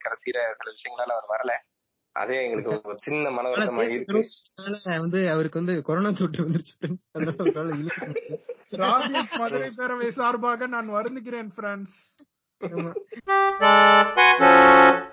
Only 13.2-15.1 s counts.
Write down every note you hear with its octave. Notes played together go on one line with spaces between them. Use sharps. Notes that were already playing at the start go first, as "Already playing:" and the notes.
G4
G#3 A4 D5
F#4 B4 F#5 G#5 C6
F3 C#4 F#4 A4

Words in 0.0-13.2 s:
கடைசியில சில விஷயங்களால அவர் வரல. அதே எங்களுக்கு ஒரு சின்ன மன ஆனா வருத்தமா இருக்கு. வந்து அவருக்கு வந்து கொரோனா தொற்று வந்துருச்சு மதுரை பேரவை சார்பாக நான் வருந்துகிறேன் பிரான்ஸ்.